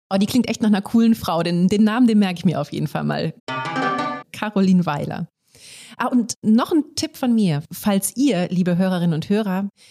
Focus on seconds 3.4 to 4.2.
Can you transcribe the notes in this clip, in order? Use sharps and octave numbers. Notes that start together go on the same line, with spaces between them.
C3
E3
C4
G3 B3
B3 D4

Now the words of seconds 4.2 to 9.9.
Caroline Weiler. Ah, und noch ein Tipp von mir. Falls ihr, liebe Hörerinnen und Hörer,